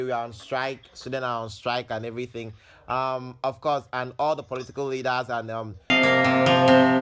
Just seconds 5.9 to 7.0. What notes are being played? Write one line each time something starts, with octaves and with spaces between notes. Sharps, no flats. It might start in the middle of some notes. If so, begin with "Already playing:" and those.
Already playing: C3 F3 D#5 F5
A#3
C3
F3
C3